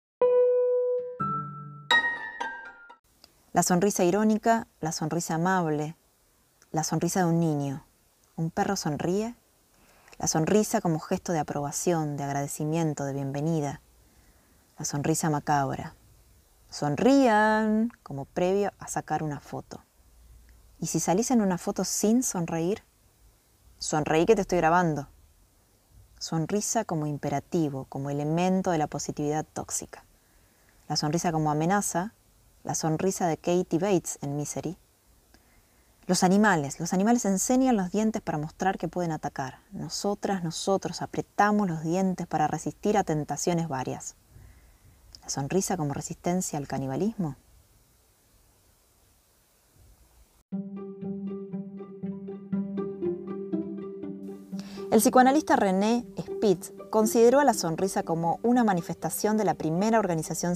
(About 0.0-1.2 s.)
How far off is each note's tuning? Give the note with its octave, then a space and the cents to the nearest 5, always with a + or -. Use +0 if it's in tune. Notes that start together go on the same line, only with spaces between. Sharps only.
B4 +5